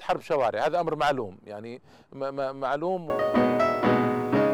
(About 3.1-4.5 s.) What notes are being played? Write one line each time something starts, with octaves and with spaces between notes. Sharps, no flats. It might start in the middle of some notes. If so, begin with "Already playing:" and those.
Already playing: B2 G#3 B3 D#4 C#5
D#5
B2 G#3 B3 D#4 D#5
E5
B2 G#3 B3 D#4
C#3 G#3 D#4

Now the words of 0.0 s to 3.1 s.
حرب شوارع. هذا أمر معلوم يعني معلوم